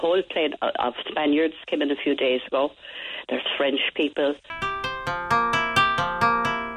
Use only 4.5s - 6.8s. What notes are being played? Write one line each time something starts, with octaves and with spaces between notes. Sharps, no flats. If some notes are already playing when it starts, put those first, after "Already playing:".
Already playing: E4
G4
C5
F3
A#3
E4
G4
F3
A#3
E4